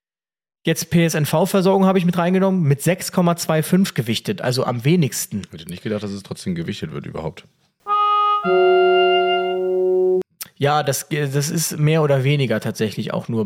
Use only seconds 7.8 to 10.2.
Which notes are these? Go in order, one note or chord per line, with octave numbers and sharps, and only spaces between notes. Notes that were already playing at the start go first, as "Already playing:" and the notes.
G#4
F#3 F5